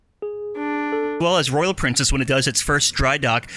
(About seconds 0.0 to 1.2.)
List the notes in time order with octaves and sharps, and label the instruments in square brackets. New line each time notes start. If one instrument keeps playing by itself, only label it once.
[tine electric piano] G#4
[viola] D4
[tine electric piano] A4